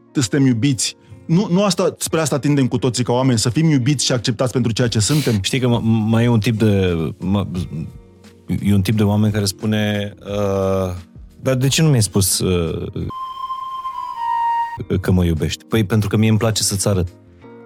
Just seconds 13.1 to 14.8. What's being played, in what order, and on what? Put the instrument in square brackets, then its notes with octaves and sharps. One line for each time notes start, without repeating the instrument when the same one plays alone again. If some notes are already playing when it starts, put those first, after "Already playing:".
Already playing: [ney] C6
C6
C6
B5
A#5